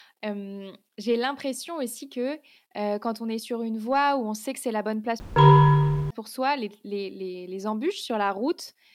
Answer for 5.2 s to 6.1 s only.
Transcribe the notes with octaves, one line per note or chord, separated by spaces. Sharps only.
D3 G4 B5